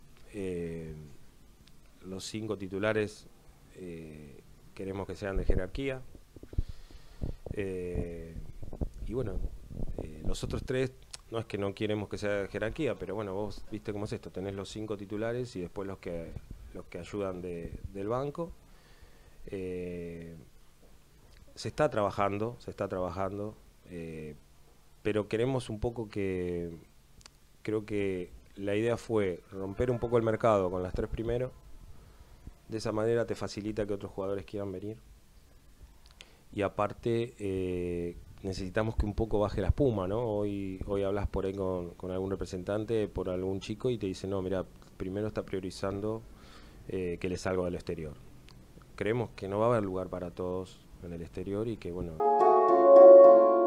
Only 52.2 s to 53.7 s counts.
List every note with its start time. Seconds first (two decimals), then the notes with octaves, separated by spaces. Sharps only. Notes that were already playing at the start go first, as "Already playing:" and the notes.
Already playing: A#3 D#4 G#4
52.39 A3 F#4
52.68 C#4 F4
52.96 E4 F#4
53.24 A#3 F4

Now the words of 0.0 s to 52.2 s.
Eh, los cinco titulares eh, queremos que sean de jerarquía. Eh, y bueno, eh, los otros tres no es que no queremos que sea jerarquía, pero bueno, vos viste cómo es esto, tenés los cinco titulares y después los que los que ayudan de- del banco. Eh, se está trabajando, se está trabajando, eh, pero queremos un poco que, creo que la idea fue romper un poco el mercado con las tres primeros, de esa manera te facilita que otros jugadores quieran venir. Y aparte, eh, necesitamos que un poco baje la espuma, ¿no? Hoy, hoy hablas por ahí con, algún representante, por algún chico, y te dice, no, mira, primero está priorizando eh, que le salga del exterior. Creemos que no va a haber lugar para todos en el exterior y que, bueno,